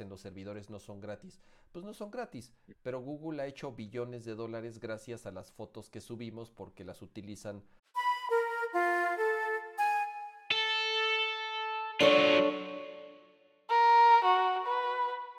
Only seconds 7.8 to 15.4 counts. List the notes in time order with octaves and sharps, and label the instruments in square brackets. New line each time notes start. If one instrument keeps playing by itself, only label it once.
[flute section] B5
A#4
F4
A4
G#5
[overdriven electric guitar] A4
[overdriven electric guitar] F#3 F4 [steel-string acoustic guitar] D4 A4 C#5
[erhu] A#4
F#4
B4